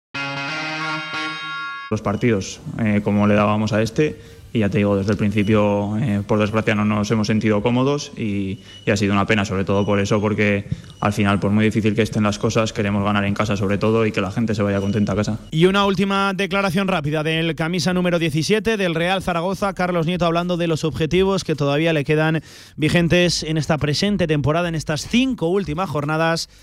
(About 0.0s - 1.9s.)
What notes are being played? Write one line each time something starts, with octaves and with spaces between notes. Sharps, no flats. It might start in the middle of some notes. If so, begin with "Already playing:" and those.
C#3 F6 C7 F7
C#3
D#3 F6 C7 F7
C#6 F6 G#6 C#7
D#3 C#6 F6 G#6 C#7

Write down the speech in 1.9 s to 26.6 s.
los partidos, eh, como le dábamos a este. Y ya te digo, desde el principio, eh, por desgracia, no nos hemos sentido cómodos y, y ha sido una pena, sobre todo por eso, porque al final, por muy difícil que estén las cosas, queremos ganar en casa sobre todo y que la gente se vaya contenta a casa. Y una última declaración rápida del camisa número 17 del Real Zaragoza, Carlos Nieto, hablando de los objetivos que todavía le quedan vigentes en esta presente temporada, en estas cinco últimas jornadas